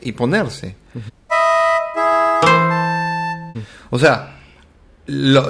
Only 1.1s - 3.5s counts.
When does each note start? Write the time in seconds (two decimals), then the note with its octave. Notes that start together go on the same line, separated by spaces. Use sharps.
1.31 D#5 E5 B5
1.96 E4 G#4 E5
2.42 E3 C5
2.70 A5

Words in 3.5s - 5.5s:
O sea, lo-